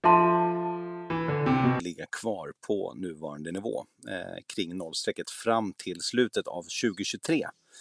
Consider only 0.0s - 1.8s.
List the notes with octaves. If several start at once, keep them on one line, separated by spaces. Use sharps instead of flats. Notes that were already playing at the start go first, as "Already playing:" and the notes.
F3 A4 E5 A5 C6
E3
D3
C3
B2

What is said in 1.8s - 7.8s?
ligga kvar på nuvarande nivå eh, kring nollstrecket fram till slutet av 2023.